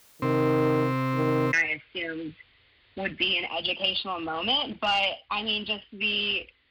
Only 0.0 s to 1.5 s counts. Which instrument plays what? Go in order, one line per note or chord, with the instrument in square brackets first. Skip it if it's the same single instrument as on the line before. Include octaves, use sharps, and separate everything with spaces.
[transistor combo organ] C3 C4 [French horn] D#3
[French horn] D#3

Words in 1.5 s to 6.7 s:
I assumed would be an educational moment. But I mean, just the